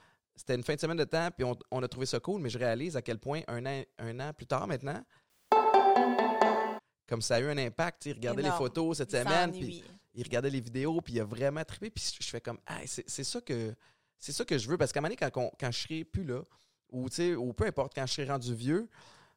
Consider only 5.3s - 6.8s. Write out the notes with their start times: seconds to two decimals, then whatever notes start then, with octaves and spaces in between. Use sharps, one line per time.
5.52 A4
5.74 G4
5.96 B3
6.18 A3
6.41 A3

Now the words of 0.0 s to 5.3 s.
c'était une fin de semaine de temps, puis on, on a trouvé ça cool, mais je réalise à quel point un an, un an plus tard maintenant,